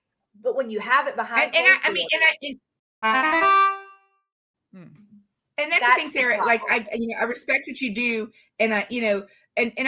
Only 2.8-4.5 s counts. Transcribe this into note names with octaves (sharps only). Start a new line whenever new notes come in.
A3
C4
D#4
E4
G4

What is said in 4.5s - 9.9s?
Hmm. and that's, That's the the thing, Sarah. Like I, you know, I respect what you do, and I, you know, and and